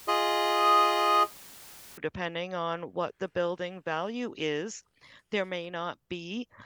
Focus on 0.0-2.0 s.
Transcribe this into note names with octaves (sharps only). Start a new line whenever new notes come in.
F4 G#4 D#5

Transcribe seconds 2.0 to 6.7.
Depending on what the building value is, there may not be